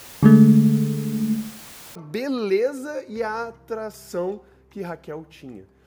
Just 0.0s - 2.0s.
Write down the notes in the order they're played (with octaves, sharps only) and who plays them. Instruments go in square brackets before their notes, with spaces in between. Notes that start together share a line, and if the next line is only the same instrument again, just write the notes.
[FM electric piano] D3 G#3 A3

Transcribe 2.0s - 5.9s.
beleza e a atração que Raquel tinha.